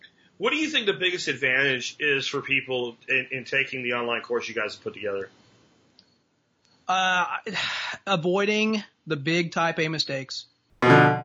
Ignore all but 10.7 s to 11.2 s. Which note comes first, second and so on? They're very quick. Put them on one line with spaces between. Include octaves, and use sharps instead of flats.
B2 F3 D3